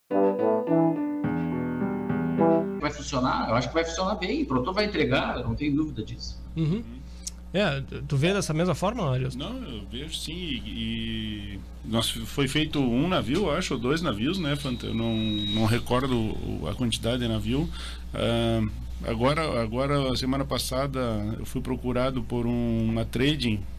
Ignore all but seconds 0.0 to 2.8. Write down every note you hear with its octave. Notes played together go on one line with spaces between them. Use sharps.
G2 B3
A2 B3
E3 D4
D4
E2
B2
G3
E2
E3 G3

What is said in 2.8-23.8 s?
vai funcionar. Eu acho que vai funcionar bem, o produtor vai entregar, não tenho dúvida disso. Uhum. É, tu vê dessa mesma forma, Arius? Não, eu vejo sim. E, e nós, foi feito um navio, acho, ou dois navios, né, Fanta? Eu não, não recordo a quantidade de navio. Uh, agora, agora, semana passada, eu fui procurado por um, uma trading